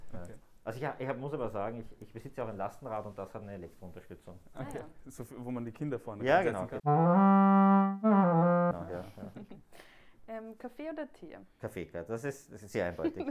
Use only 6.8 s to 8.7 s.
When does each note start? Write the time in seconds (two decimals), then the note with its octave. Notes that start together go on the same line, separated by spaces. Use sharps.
6.86 D3
6.97 E3
7.06 F3
7.16 G3
8.04 A3
8.14 G3
8.23 F3
8.33 E3
8.42 F3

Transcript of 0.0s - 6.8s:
Ja. Also ich, ich hab, muss aber sagen, ich, ich besitze auch ein Lastenrad und das hat eine Elektrounterstützung. Ah, Okay. ja. So, wo man die Kinder vorne Ja, genau, kann.